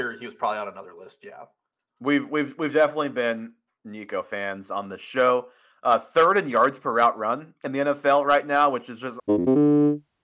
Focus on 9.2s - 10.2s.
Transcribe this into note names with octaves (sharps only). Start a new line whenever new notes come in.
G#2
F2
C3
D3